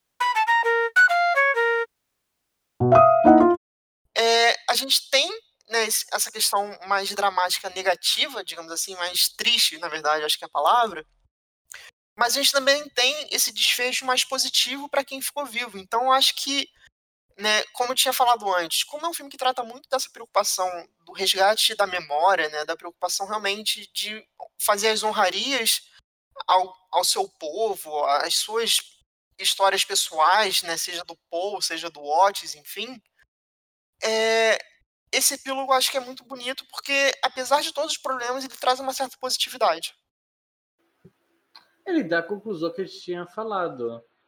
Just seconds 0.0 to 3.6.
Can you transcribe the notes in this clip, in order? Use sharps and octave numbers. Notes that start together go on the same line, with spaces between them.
B5
A5
A#5
A#4
F#6
F5
C#5
A#4
B2
E5 F5 D#6
A#3 D#4 E4 D#5 E5 F#5
F4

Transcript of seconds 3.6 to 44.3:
é, a gente tem né, essa questão mais dramática negativa, digamos assim, mais triste, na verdade, acho que é a palavra. Mas a gente também tem esse desfecho mais positivo para quem ficou vivo. Então, acho que, né, como eu tinha falado antes, como é um filme que trata muito dessa preocupação do resgate da memória, né, da preocupação realmente de fazer as honrarias ao, ao seu povo, às suas histórias pessoais, né, seja do Paul, seja do Otis, enfim, é, esse epílogo eu acho que é muito bonito porque, apesar de todos os problemas, ele traz uma certa positividade. Ele dá a conclusão que a gente tinha falado.